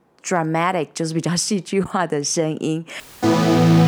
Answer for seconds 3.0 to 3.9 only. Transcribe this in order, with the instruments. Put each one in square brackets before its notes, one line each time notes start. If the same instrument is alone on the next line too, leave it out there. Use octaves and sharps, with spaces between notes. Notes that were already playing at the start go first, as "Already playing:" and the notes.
[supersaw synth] A2 E3 B3